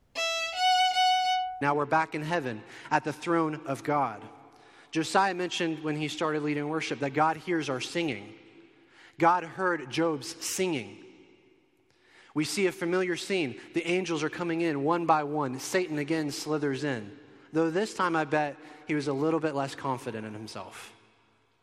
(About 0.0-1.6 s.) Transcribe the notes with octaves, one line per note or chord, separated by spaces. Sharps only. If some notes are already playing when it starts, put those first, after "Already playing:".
E5
F#5
F#5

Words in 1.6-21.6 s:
Now we're back in heaven at the throne of God. Josiah mentioned when he started leading worship that God hears our singing. God heard Job's singing. We see a familiar scene. The angels are coming in one by one. Satan again slithers in. Though this time I bet he was a little bit less confident in himself.